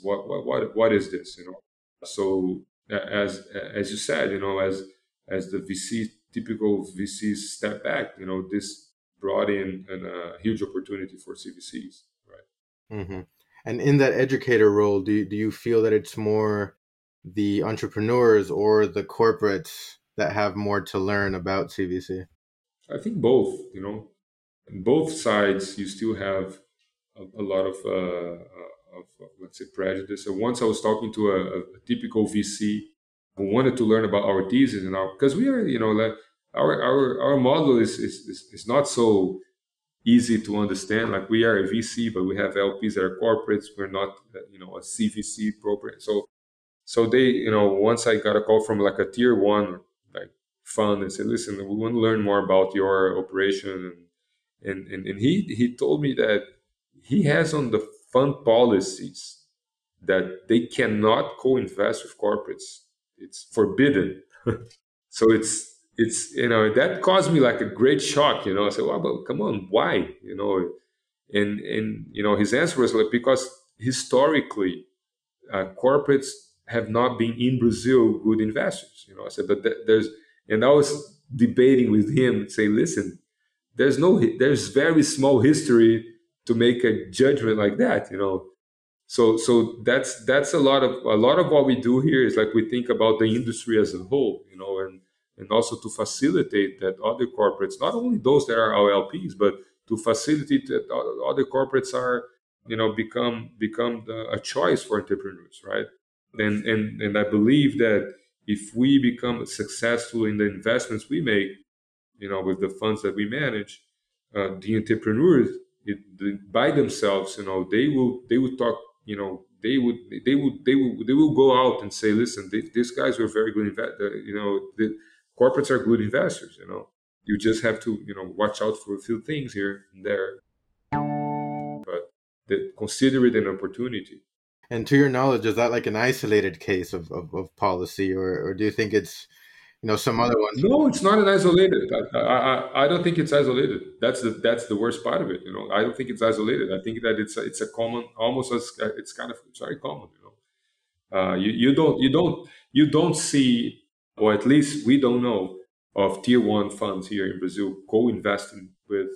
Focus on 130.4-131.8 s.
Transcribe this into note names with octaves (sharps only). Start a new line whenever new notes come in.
D3 A3 D4 F#5 A5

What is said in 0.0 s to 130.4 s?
What, what, what, what is this? You know, so as, as you said, you know, as, as the VC, typical VCs step back, you know, this brought in a huge opportunity for CVCs, right? Mm-hmm. And in that educator role, do you, do you feel that it's more the entrepreneurs or the corporates that have more to learn about CVC? I think both. You know, on both sides, you still have a, a lot of, uh, uh of, let's say prejudice. So once I was talking to a, a typical VC who wanted to learn about our thesis and our because we are, you know, like our our our model is is, is, is not so easy to understand. Like we are a VC, but we have LPs that are corporates. We're not, uh, you know, a CVC program. So, so they, you know, once I got a call from like a tier one like fund and said, listen, we want to learn more about your operation, and and and, and he he told me that he has on the fund policies that they cannot co-invest with corporates. It's forbidden. so it's it's you know that caused me like a great shock. You know, I said, "Well, but come on, why?" You know, and and you know his answer was like because historically uh, corporates have not been in Brazil good investors. You know, I said, but th- there's and I was debating with him, say, listen, there's no there's very small history to make a judgment like that. You know, so so that's that's a lot of a lot of what we do here is like we think about the industry as a whole. You know, and and also to facilitate that other corporates, not only those that are our LPs, but to facilitate that other corporates are, you know, become become the, a choice for entrepreneurs, right? And and and I believe that if we become successful in the investments we make, you know, with the funds that we manage, uh, the entrepreneurs it, the, by themselves, you know, they will they will talk, you know, they would they would they will they will go out and say, listen, they, these guys were very good investors, you know. They, corporates are good investors. You know, you just have to you know watch out for a few things here and there,